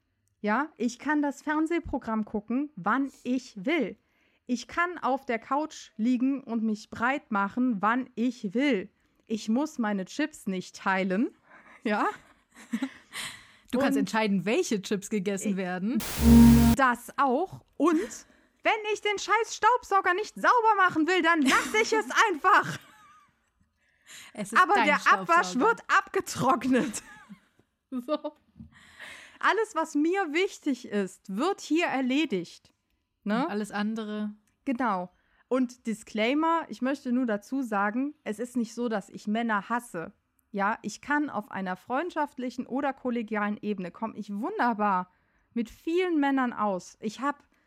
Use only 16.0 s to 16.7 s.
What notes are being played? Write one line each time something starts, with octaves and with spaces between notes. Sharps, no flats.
C#2 C#3 A#3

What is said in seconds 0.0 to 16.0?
Ja, ich kann das Fernsehprogramm gucken, wann ich will. Ich kann auf der Couch liegen und mich breit machen, wann ich will. Ich muss meine Chips nicht teilen. Ja, Du kannst Und- entscheiden, welche Chips gegessen werden.